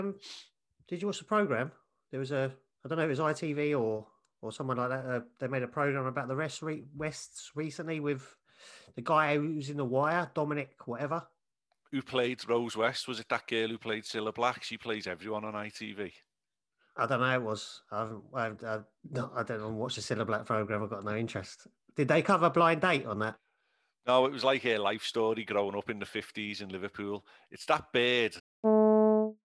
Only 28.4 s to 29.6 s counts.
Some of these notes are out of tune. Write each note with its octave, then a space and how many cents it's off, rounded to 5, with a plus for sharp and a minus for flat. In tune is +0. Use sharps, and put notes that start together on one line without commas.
A3 -30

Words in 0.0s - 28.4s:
um? Did you watch the program? There was a I don't know if it was ITV or or someone like that. Uh, they made a program about the West re- Wests recently with the guy who was in the Wire, Dominic whatever. Who played Rose West? Was it that girl who played Cilla Black? She plays everyone on ITV. I don't know. It was I haven't. I, no, I don't know. Watch the Cilla Black program. I've got no interest. Did they cover Blind Date on that? No, it was like her life story growing up in the 50s in Liverpool. It's that bird.